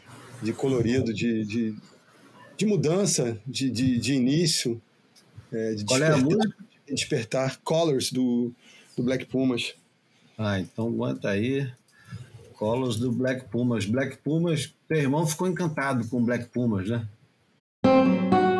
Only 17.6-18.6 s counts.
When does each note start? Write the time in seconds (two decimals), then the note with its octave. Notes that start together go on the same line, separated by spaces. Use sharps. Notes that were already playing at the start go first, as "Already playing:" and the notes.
17.84 C4
18.05 F#3
18.32 F#4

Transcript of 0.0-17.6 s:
de colorido, de, de de mudança, de, de, de início, é, de Qual despertar, é a música? despertar Colors do, do Black Pumas. Ah, então aguenta aí. Colors do Black Pumas. Black Pumas, teu irmão ficou encantado com Black Pumas, né?